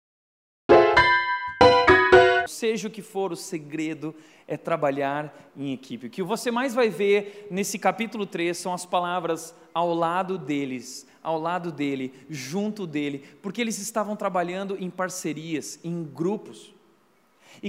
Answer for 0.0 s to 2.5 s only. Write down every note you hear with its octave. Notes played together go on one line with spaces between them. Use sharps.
F4 G#4 A4 C5 E5 F#5
B5 G6 A6 C7
B4 F5 G5 B5
F#4 B5 D#6 G#6 A#6 C#7
F#4 B4 F5 F#6